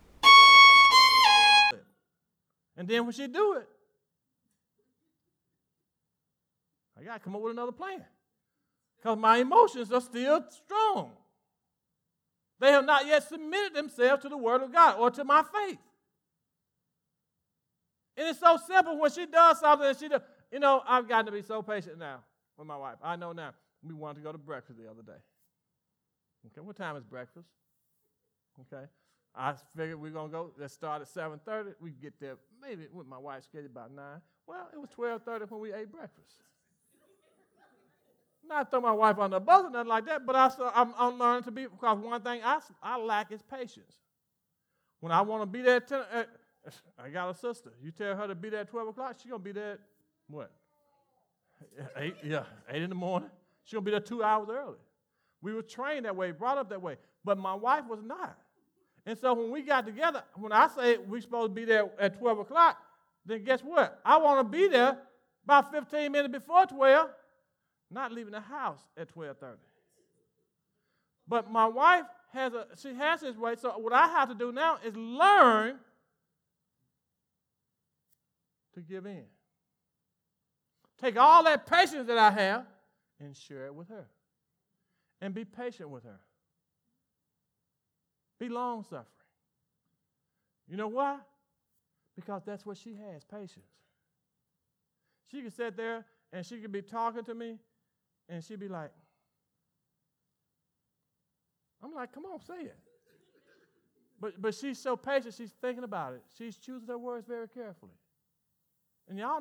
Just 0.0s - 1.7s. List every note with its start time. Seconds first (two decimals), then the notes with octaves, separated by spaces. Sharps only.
0.23 C#6
0.92 C6
1.25 G#5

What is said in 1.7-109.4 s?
it. And then when she do it, I got to come up with another plan. Because my emotions are still strong. They have not yet submitted themselves to the Word of God or to my faith. And it's so simple when she does something she does, you know, I've gotten to be so patient now with my wife. I know now. We wanted to go to breakfast the other day. Okay, what time is breakfast? Okay. I figured we're gonna go. Let's start at 7:30. We get there maybe with my wife's schedule about nine. Well, it was 12:30 when we ate breakfast. Not throw my wife on the bus or nothing like that, but I, I'm, I'm learning to be because one thing I, I lack is patience. When I want to be there at 10, uh, I got a sister. You tell her to be there at 12 o'clock, she's gonna be there at what? Eight, yeah, eight in the morning. She's going to be there two hours early. We were trained that way, brought up that way. But my wife was not. And so when we got together, when I say we're supposed to be there at 12 o'clock, then guess what? I want to be there about 15 minutes before 12, not leaving the house at 12:30. But my wife has a she has this way. So what I have to do now is learn to give in. Take all that patience that I have and share it with her. And be patient with her. Be long suffering. You know why? Because that's what she has patience. She could sit there and she could be talking to me and she'd be like, I'm like, come on, say it. But, but she's so patient, she's thinking about it. She's choosing her words very carefully. And y'all